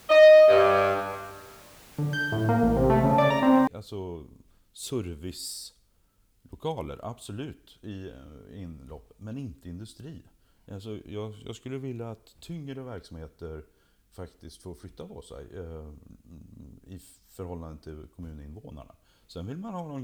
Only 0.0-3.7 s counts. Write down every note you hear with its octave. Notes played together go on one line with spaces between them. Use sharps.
D#5
G2
D3
G6
A2
A#3
A1
C3
A3
C#3
D5
A#5
C4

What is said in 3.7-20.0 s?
är alltså servicelokaler, absolut, i eh, inlopp, men inte industri. Alltså, jag, jag skulle vilja att tyngre verksamheter faktiskt får flytta på sig eh, i förhållande till kommuninvånarna. Sen vill man ha dem